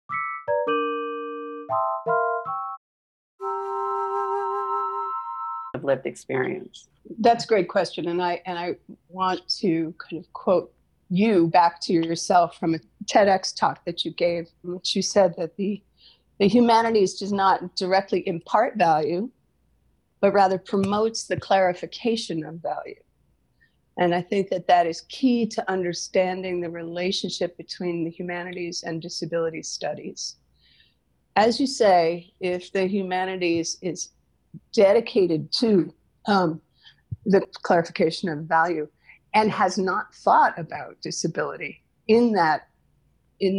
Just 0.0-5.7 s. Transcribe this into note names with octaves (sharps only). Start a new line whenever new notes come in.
D6 E6 B6 C#7
B4 D5 A#5 G#6
D4 A#4 D6 G6 D#7 F#7
E5 G5 A5 C6 D#6 E6
A#4 E5 F5 B5 C6 F6
G5 C#6 E6
G4 A#5 C6 E6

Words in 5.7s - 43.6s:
of lived experience. That's a great question, and I and I want to kind of quote you back to yourself from a TEDx talk that you gave, in which you said that the the humanities does not directly impart value, but rather promotes the clarification of value. And I think that that is key to understanding the relationship between the humanities and disability studies. As you say, if the humanities is dedicated to um, the clarification of value and has not thought about disability in that in